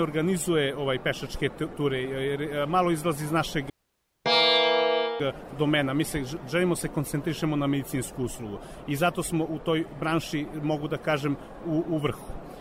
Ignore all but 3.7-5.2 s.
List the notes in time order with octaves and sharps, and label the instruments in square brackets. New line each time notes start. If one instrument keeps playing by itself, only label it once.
[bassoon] E3 [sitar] A#3